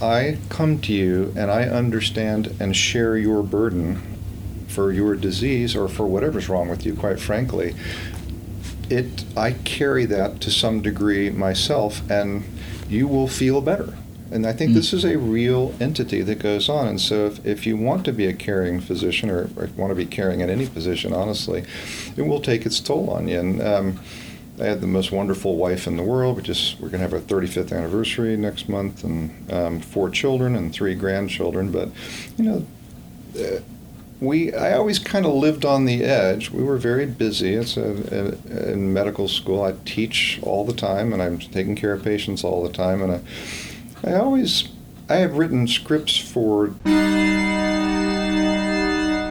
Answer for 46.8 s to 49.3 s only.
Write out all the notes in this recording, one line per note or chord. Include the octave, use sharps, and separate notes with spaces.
G3 D#4 F#5 A6 C7 E7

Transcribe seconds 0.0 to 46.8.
I come to you and I understand and share your burden for your disease or for whatever's wrong with you, quite frankly, it I carry that to some degree myself, and you will feel better. And I think Mm. this is a real entity that goes on. And so, if, if you want to be a caring physician, or, or want to be caring in any position, honestly, it will take its toll on you. And um, I had the most wonderful wife in the world. We just we're going to have our 35th anniversary next month, and um, four children and three grandchildren. But you know, uh, we I always kind of lived on the edge. We were very busy. It's a, a, in medical school. I teach all the time, and I'm taking care of patients all the time. And I, I always I have written scripts for